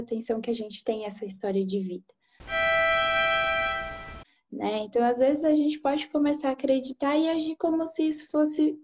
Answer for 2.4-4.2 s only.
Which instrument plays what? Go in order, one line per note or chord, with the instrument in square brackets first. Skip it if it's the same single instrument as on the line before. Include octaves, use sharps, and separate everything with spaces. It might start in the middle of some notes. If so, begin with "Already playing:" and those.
[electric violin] E5 G5